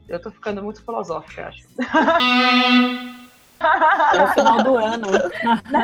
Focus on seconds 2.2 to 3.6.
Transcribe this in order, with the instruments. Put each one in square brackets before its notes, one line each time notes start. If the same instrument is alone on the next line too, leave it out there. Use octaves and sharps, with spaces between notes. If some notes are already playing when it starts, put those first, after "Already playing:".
Already playing: [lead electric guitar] B3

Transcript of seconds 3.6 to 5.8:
É o final do ano.